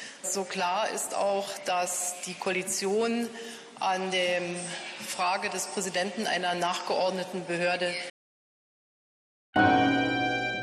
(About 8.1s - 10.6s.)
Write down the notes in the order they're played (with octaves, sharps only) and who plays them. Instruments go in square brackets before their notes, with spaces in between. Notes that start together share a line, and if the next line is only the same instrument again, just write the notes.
[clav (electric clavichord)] A1 B2 C4 [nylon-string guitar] C#4 D#4 [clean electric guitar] F#5 [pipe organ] G5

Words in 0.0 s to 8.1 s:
so klar ist auch, dass die Koalition an der Frage des Präsidenten einer nachgeordneten Behörde